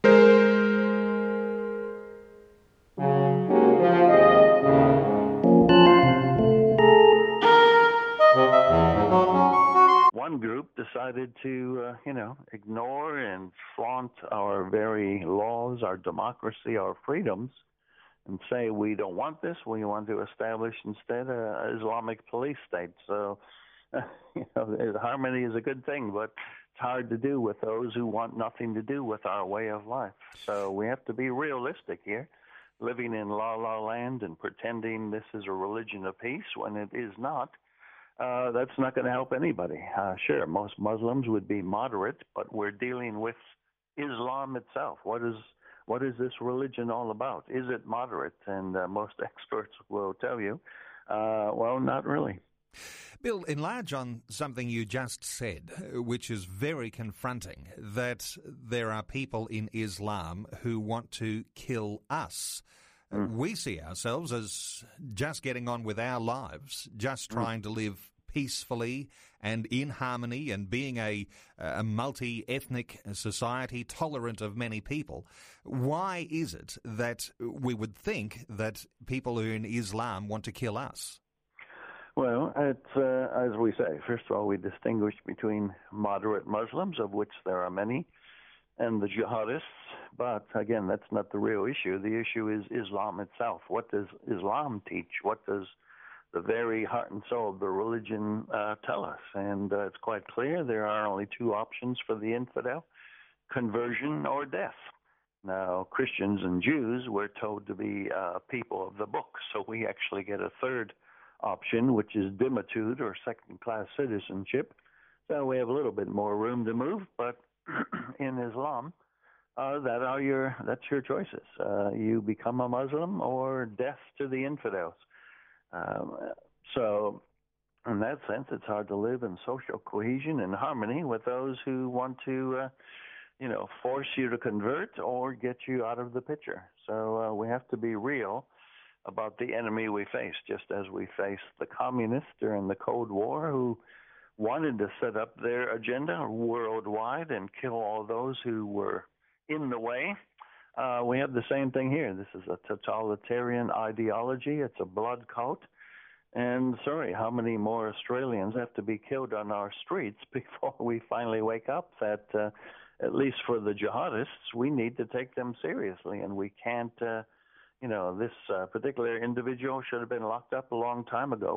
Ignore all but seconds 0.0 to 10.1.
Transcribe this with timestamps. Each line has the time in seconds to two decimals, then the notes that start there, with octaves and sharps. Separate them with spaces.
0.04 G#3 A#4 C5
2.98 C#3 F#3
3.49 G#3 A#3 C#4 D#4 F#4 G4
3.79 F3
4.08 D#2 C3 G#3 G#4 D#5
4.63 D#2 A2 C#3
5.02 G#2
5.44 F3 A#3 C#4
5.69 F3 C#4 F4 A5 F#6
5.87 F4 C5 F5
6.03 C3
6.39 A3
6.79 G#4 A4 A#5
7.42 A#4
8.20 D#5
8.34 C3
8.52 E5
8.68 E2
8.93 G#2
9.10 F#3
9.33 C#4
9.53 C#6
9.74 F#4
9.88 C6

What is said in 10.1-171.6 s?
one group decided to, uh, you know, ignore and flaunt our very laws, our democracy, our freedoms, and say we don't want this. We want to establish instead a Islamic police state. So, you know, harmony is a good thing, but it's hard to do with those who want nothing to do with our way of life. So we have to be realistic here. Living in la la land and pretending this is a religion of peace when it is not, uh, that's not going to help anybody. Uh, sure, most Muslims would be moderate, but we're dealing with Islam itself. What is what is this religion all about? Is it moderate? And uh, most experts will tell you, uh, well, not really. Bill, enlarge on something you just said, which is very confronting that there are people in Islam who want to kill us. Mm. We see ourselves as just getting on with our lives, just hmm. trying mm. to live peacefully and in harmony and being a, a multi ethnic society tolerant of many people. Why is it that we would think that people who are in Islam want to kill us? Well, uh, as we say, first of all, we distinguish between moderate Muslims, of which there are many, and the jihadists. But again, that's not the real issue. The issue is Islam itself. What does Islam teach? What does the very heart and soul of the religion uh, tell us? And uh, it's quite clear there are only two options for the infidel conversion or death. Now, Christians and Jews were told to be uh, people of the book, so we actually get a third option, which is dhimmitude or second class citizenship. So we have a little bit more room to move, but in Islam, uh, that are your that's your choices. Uh, you become a Muslim or death to the infidels. Um, so, in that sense, it's hard to live in social cohesion and harmony with those who want to, uh, you know, force you to convert or get you out of the picture. So uh, we have to be real about the enemy we face, just as we faced the communists during the Cold War who wanted to set up their agenda worldwide and kill all those who were in the way. Uh, we have the same thing here. This is a totalitarian ideology. It's a blood cult. And sorry, how many more Australians have to be killed on our streets before we finally wake up that, uh, at least for the jihadists, we need to take them seriously and we can't uh, you know, this uh, particular individual should have been locked up a long time ago.